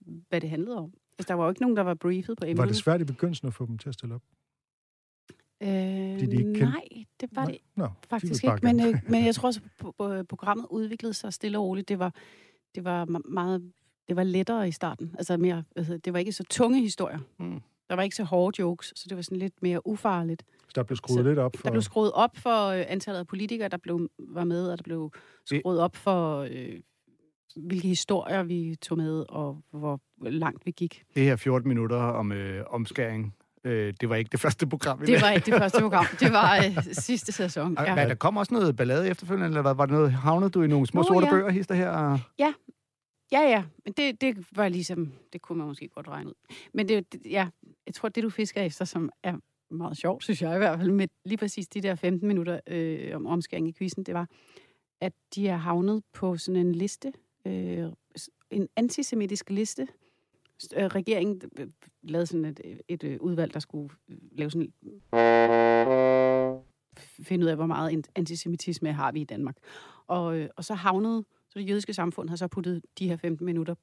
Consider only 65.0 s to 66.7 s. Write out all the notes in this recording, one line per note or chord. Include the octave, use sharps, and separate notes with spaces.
A#2
A#2
C3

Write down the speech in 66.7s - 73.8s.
finde ud af, hvor meget antisemitisme har vi i Danmark. Og, og så havnede, så det jødiske samfund har så puttet de her 15 minutter